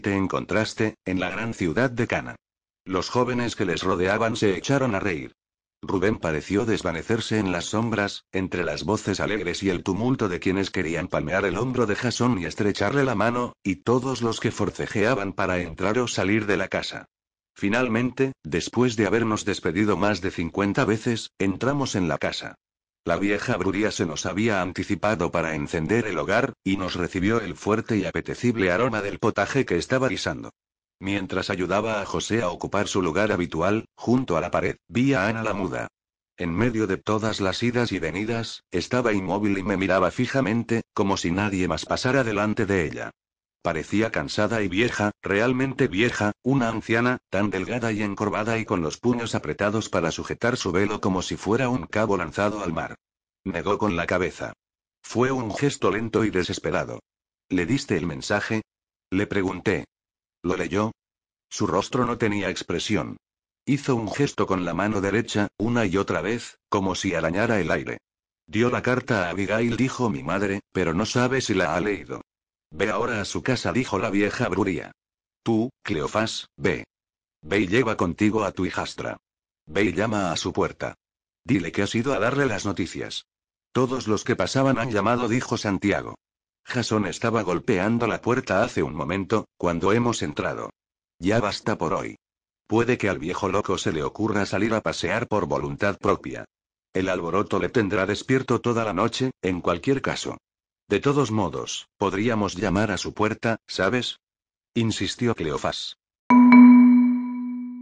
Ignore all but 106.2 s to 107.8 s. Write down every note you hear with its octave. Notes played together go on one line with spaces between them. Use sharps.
B3
B3